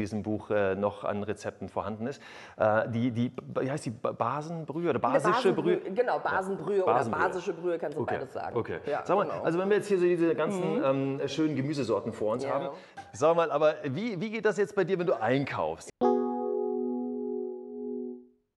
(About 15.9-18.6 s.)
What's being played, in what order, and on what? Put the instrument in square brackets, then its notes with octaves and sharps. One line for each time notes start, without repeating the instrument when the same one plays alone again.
[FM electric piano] B3 F#4 G#4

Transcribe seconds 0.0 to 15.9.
diesem Buch äh, noch an Rezepten vorhanden ist. Äh, die, die, wie heißt die, Ba- Basenbrühe oder basische Brühe? Genau, Basenbrühe Basenbrühe. oder basische Brühe, kannst du Okay. beides sagen. Okay. Ja, Sag mal, genau. Also wenn wir jetzt hier so diese ganzen ähm, schönen Gemüsesorten vor uns Ja. haben, sag mal, aber wie, wie geht das jetzt bei dir, wenn du einkaufst?